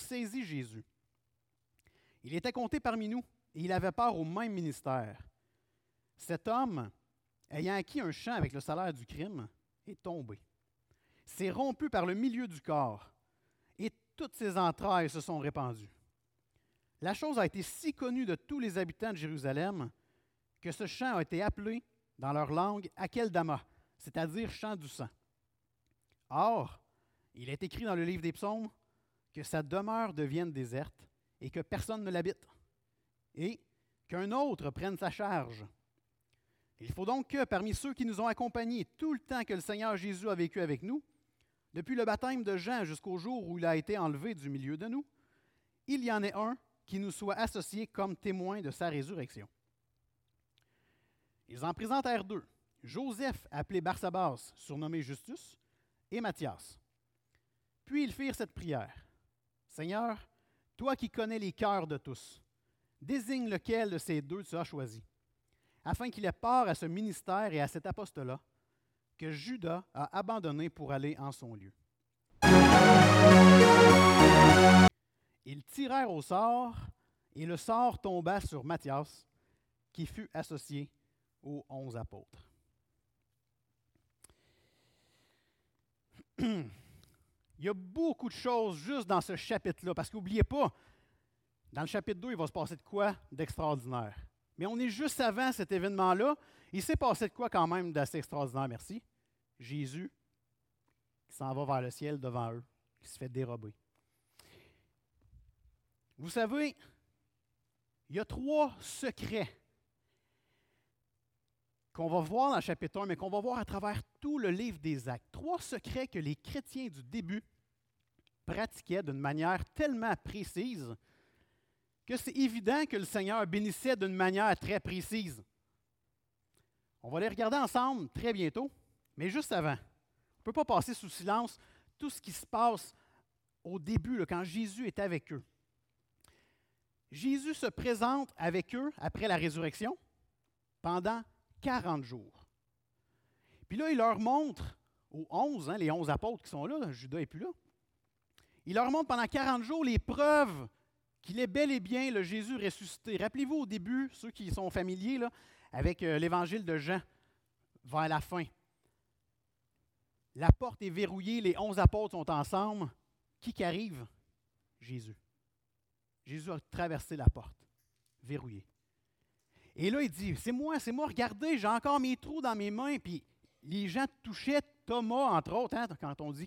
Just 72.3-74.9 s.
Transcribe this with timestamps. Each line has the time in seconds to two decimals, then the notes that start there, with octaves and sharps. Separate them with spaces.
72.42 D#2 C#3 F#3 G#5
72.71 G#2 D#3 F#3 F#5
73.01 G#2 F#3 D#5
73.30 F#2 F#3 C#5
73.60 G#2 F#3 A#4
73.89 F#2 F#3 C#6
74.19 D#2 D#3 F#3 A#5
74.49 F#2 F#3 F#5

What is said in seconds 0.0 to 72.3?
saisi Jésus. Il était compté parmi nous et il avait part au même ministère. Cet homme, ayant acquis un champ avec le salaire du crime, est tombé s'est rompu par le milieu du corps, et toutes ses entrailles se sont répandues. La chose a été si connue de tous les habitants de Jérusalem que ce chant a été appelé, dans leur langue, Akeldama, c'est-à-dire chant du sang. Or, il est écrit dans le livre des psaumes que sa demeure devienne déserte et que personne ne l'habite, et qu'un autre prenne sa charge. Il faut donc que, parmi ceux qui nous ont accompagnés tout le temps que le Seigneur Jésus a vécu avec nous, depuis le baptême de Jean jusqu'au jour où il a été enlevé du milieu de nous, il y en est un qui nous soit associé comme témoin de sa résurrection. Ils en présentèrent deux. Joseph, appelé Barsabas, surnommé Justus, et Matthias. Puis ils firent cette prière. Seigneur, toi qui connais les cœurs de tous, désigne lequel de ces deux tu as choisi, afin qu'il ait part à ce ministère et à cet apostolat que Judas a abandonné pour aller en son lieu.